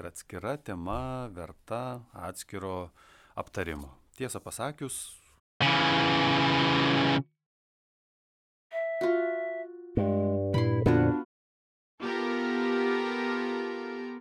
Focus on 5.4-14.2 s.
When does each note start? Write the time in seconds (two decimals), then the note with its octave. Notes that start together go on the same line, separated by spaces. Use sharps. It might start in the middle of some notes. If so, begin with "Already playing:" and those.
5.62 C#3 E3
8.72 E5
9.01 F4 F#4
9.97 G2 G#3
10.54 A#2 E4 B5 C6
10.86 F2 D3 B3 D4 F4 F#4
12.01 B3 F4 G4 A4 A#4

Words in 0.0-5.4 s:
ir atskira tema verta atskiro aptarimo. Tiesą pasakius,